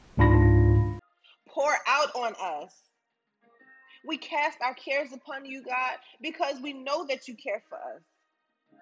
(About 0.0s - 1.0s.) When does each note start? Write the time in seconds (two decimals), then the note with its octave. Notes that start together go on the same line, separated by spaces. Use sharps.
0.17 C#2 G#2 D4 F4 B5 A#6